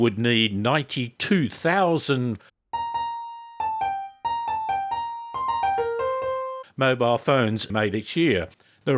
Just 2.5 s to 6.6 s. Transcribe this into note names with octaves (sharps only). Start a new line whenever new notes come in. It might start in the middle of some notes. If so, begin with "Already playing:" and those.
A#5
A#5
A5
G5
A#5
A5
G5
A#5
C6
A#5
G5
A#4
C5
C5